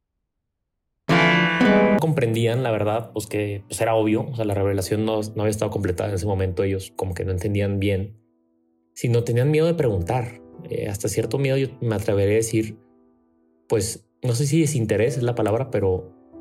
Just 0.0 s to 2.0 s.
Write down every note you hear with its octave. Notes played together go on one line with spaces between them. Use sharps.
D2 E3 F3 A3 F5
G3 G#3 B3 B4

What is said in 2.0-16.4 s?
comprendían la verdad, pues que pues era obvio, o sea, la revelación no, había estado completada en ese momento, ellos como que no entendían bien, sino tenían miedo de preguntar, eh, hasta cierto miedo yo me atreveré a decir, pues no sé si desinterés es la palabra, pero